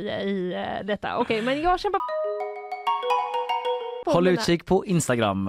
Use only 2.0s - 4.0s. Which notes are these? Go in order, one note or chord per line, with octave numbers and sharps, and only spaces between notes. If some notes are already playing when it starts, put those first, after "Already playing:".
Already playing: B5 D#6
D#5
G#4
F#5
F#5
F#5
F#5 A#5 C#6
B4
G#5 B5
F#5
B4 A#5
F#5 A#5
B4 A#5
A#4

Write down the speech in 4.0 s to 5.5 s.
på. Håll utkik på Instagram